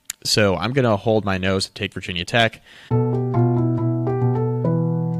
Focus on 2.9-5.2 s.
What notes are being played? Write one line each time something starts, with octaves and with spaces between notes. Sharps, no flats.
B2 A4
G4
B2 F4
E4
B2 E4
G4
B2
A4
E3 B4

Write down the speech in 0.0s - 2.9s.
So I'm going to hold my nose and take Virginia Tech.